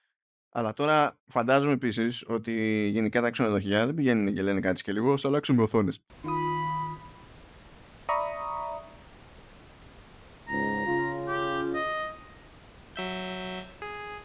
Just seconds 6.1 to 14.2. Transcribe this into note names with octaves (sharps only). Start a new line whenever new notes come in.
D#3 F4 B5 D#6
D5 E5 A#5 B5 C#6 D#6
C#2 G#2 A#5
C#3 F4
G4
D#5
F#3 E5 G6
G#4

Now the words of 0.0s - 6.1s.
Αλλά τώρα φαντάζομαι επίσης ότι γενικά τα ξενοδοχεία δεν πηγαίνουν και λένε κάτι και λίγο, θα αλλάξουμε οθόνες.